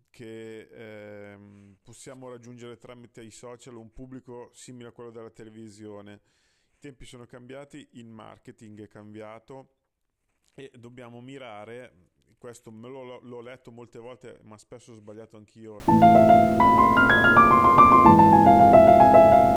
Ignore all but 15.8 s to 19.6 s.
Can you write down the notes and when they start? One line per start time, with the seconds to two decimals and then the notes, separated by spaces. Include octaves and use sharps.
15.88 A2 E3 A5
16.02 F5
16.15 E5
16.29 F5
16.60 B5
16.78 C6
16.97 F6
17.09 G#6
17.24 F6
17.37 D6
17.51 C6
17.64 C6
17.78 D6
17.92 C6
18.04 G#2 E3 A5
18.19 A5
18.33 G#5
18.46 F5
18.59 F5
18.73 E5
18.87 F5
19.00 G#5
19.14 E5
19.32 F5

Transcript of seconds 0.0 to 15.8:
che ehm, possiamo raggiungere tramite i social un pubblico simile a quello della televisione. I tempi sono cambiati, il marketing è cambiato e dobbiamo mirare questo me lo, l'ho letto molte volte, ma spesso ho sbagliato anch'io,